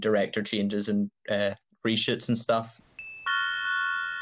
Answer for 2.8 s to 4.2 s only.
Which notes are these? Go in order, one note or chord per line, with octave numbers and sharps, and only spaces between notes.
E7
C#6 F6 F#6 A6 A#6 G7
F#6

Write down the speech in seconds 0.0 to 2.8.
director changes and uh, reshoots and stuff.